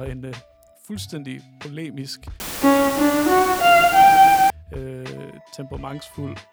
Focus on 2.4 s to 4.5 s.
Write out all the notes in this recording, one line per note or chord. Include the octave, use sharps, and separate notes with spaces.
C#4
D4
F#4
F5
G5